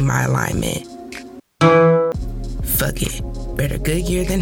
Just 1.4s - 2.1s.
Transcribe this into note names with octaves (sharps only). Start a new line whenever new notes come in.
E3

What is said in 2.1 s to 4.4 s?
Fuck it. Better Goodyear than